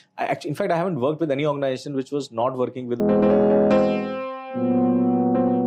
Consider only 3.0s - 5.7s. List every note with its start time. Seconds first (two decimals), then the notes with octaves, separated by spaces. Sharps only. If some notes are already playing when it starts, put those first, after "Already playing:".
Already playing: E2 B2 G#3
3.09 C4
3.22 C4
3.30 C#4
3.50 C#4
3.71 C4
4.53 A#2 F#3 B3
5.35 C4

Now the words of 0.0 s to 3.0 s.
I actually, in fact, I haven't worked with any organization which was not working with